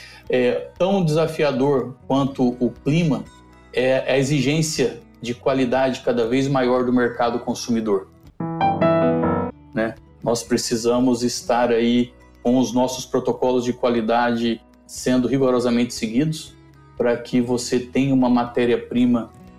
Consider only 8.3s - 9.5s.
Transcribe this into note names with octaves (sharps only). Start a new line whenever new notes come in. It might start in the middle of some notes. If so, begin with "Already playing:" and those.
E3
G1 G5
E3 E5
B3
F#1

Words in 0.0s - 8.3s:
É, tão desafiador quanto o clima é a exigência de qualidade cada vez maior do mercado consumidor.